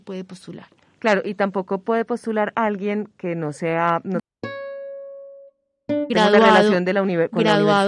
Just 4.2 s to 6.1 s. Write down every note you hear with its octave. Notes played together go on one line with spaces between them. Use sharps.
C#5
D4